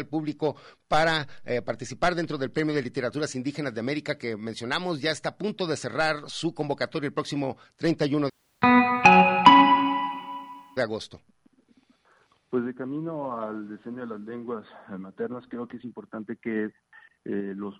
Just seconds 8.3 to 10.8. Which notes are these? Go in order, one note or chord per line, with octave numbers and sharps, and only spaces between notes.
B3
F#3 G#5
C#4 B5